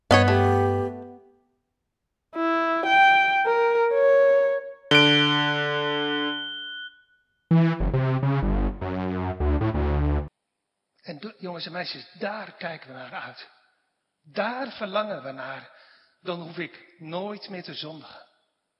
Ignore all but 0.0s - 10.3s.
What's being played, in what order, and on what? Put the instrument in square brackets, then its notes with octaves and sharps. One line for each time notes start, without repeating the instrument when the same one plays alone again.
[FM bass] G2 [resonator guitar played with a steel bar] B3 [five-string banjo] C#5 D#5 F5
[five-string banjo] A3 [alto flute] G4
[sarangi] E4
G5
A#4
C#5
[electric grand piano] D3 D7 [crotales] F#6 G7
[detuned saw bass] E3
F#1
C3
C#3
G1
F#2
D2
A2
D2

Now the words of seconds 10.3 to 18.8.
en jongens en meisjes, daar kijken we naar uit. Daar verlangen we naar. Dan hoef ik nooit meer te zondigen.